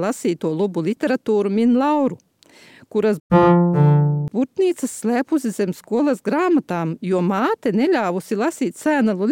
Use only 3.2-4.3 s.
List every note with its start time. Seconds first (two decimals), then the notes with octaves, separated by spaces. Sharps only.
3.32 F3
3.74 D3